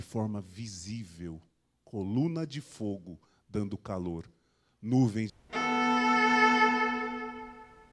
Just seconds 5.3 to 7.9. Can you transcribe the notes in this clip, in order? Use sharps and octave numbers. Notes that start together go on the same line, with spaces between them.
B3 A4